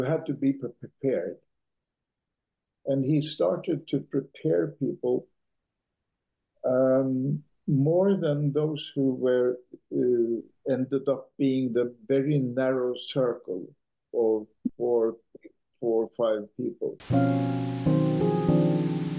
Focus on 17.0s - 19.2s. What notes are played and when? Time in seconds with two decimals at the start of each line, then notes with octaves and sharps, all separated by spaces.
17.10 B2 F3 C4 C#4 F5
17.86 D#3 F#3 C4 C5
18.20 F3 G#4
18.48 D#3 F3 C4 D4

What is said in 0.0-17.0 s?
had to be prepared. And he started to prepare people um, more than those who were uh, ended up being the very narrow circle of four, four or five people.